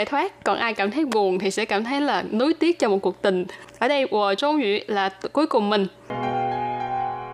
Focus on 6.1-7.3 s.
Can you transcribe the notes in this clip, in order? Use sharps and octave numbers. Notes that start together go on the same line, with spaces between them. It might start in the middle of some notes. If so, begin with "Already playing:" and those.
Already playing: B2 G#3 B3 F5
G5
G#5
G5
F#5